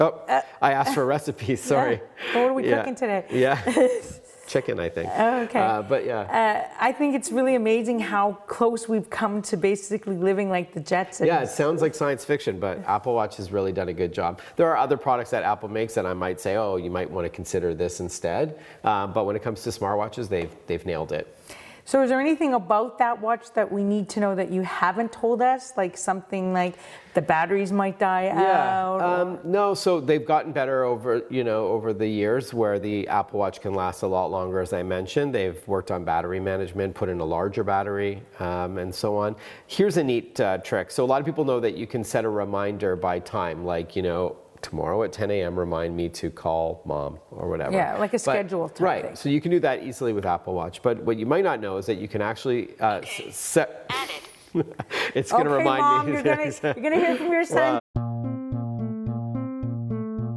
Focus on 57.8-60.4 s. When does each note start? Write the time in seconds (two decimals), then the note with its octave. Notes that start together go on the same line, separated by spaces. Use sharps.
57.96 A#2
58.24 C4
58.52 A#2
58.79 A3
59.06 A#2
59.35 C4
59.63 A#2
59.90 A3
60.18 A#2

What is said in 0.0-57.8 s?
Oh, I asked for a recipes. Sorry. Well, what are we Yeah. cooking today? Yeah. Chicken, I think. Oh, okay. Uh, but yeah. Uh, I think it's really amazing how close we've come to basically living like the Jetsons. Yeah, it sounds like science fiction, but Apple Watch has really done a good job. There are other products that Apple makes that I might say, oh, you might want to consider this instead. Uh, but when it comes to smartwatches, they've they've nailed it. So, is there anything about that watch that we need to know that you haven't told us? Like something like the batteries might die out? or- Um, no, so they've gotten better over you know over the years, where the Apple Watch can last a lot longer. As I mentioned, they've worked on battery management, put in a larger battery, um, and so on. Here's a neat uh, trick. So a lot of people know that you can set a reminder by time, like you know. Tomorrow at 10 a.m., remind me to call mom or whatever. Yeah, like a schedule type Right. thing. So you can do that easily with Apple Watch. But what you might not know is that you can actually uh, s- set. it's going to okay, remind mom, me. you're gonna you're gonna hear from your son Wow.